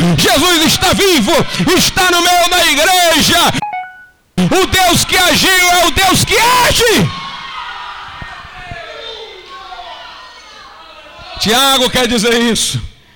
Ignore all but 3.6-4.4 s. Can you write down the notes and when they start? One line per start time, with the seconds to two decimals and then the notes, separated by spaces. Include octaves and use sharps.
3.62 G#5
3.73 F#5
3.83 F#6